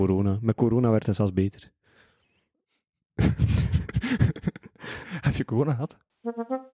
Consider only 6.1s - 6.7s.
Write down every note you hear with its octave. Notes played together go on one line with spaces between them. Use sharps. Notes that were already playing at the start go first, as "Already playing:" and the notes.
A#3
A#3
C4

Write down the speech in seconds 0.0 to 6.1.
corona. Met corona werd het zelfs beter. Heb je corona gehad?